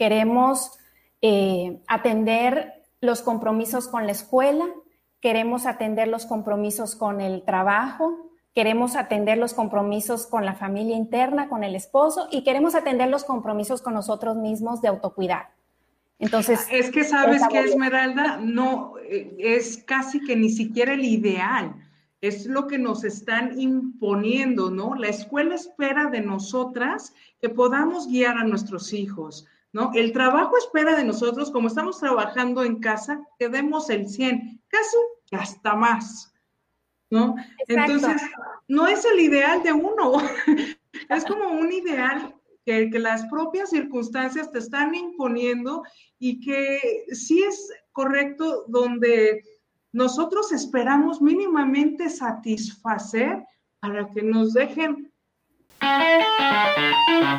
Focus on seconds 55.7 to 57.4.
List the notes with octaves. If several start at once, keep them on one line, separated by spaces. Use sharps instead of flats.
C#4
E4
A4
C#4
G#3
D5
D3
A#5
E4
C#3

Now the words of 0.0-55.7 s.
Queremos eh, atender los compromisos con la escuela, queremos atender los compromisos con el trabajo, queremos atender los compromisos con la familia interna, con el esposo y queremos atender los compromisos con nosotros mismos de autocuidar. Entonces. Es que sabes que Esmeralda no eh, es casi que ni siquiera el ideal. Es lo que nos están imponiendo, ¿no? La escuela espera de nosotras que podamos guiar a nuestros hijos, ¿no? El trabajo espera de nosotros, como estamos trabajando en casa, que demos el 100, casi hasta más, ¿no? Entonces, no es el ideal de uno, es como un ideal que, las propias circunstancias te están imponiendo y que sí es correcto donde nosotros esperamos mínimamente satisfacer para que nos dejen